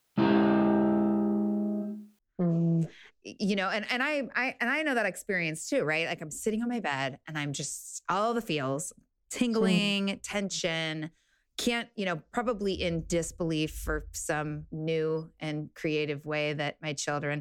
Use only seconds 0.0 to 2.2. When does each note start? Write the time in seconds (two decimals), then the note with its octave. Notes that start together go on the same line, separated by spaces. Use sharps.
0.18 G#3 E4 G4